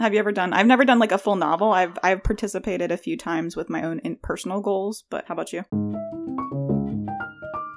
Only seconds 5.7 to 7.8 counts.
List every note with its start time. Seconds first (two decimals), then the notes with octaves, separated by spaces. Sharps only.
5.72 G#2
5.93 E5
6.12 E4
6.27 C4
6.38 C#6
6.51 C#3
6.69 C#2
6.92 G#2
7.08 G5
7.20 F6
7.42 D#5
7.54 D6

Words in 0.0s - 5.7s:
Have you ever done? I've never done like a full novel. I've I've participated a few times with my own in- personal goals. But how about you?